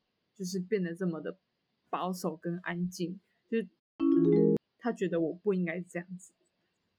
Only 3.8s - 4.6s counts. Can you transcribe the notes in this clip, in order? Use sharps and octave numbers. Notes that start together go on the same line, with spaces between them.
C#4 E4
F4
E3
G#4
G#3 A#4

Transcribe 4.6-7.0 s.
他觉得我不应该这样子，